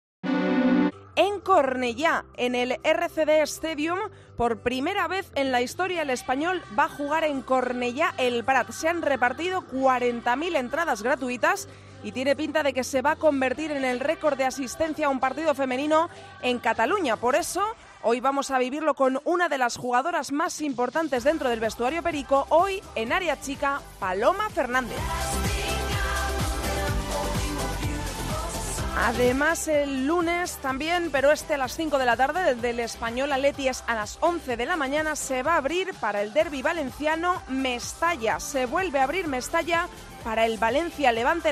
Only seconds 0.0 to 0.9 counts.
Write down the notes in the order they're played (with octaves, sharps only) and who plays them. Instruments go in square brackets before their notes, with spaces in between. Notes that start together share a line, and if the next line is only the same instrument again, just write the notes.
[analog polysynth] F#3 B3 C4 D4 F#4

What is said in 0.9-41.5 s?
en Cornellá, en el RCD Stadium. Por primera vez en la historia el español va a jugar en Cornellá el Prat. Se han repartido 40.000 entradas gratuitas y tiene pinta de que se va a convertir en el récord de asistencia a un partido femenino en Cataluña. Por eso Hoy vamos a vivirlo con una de las jugadoras más importantes dentro del vestuario perico, hoy en área chica, Paloma Fernández. Además, el lunes también, pero este a las 5 de la tarde, desde el Español Atleti es a las 11 de la mañana, se va a abrir para el derby valenciano Mestalla. Se vuelve a abrir Mestalla para el Valencia Levante.